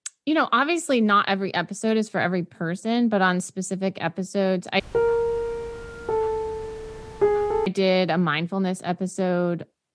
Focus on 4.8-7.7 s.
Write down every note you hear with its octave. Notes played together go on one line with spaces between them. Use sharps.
A#4
A4
G#4
A4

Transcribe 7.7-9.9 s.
did a mindfulness episode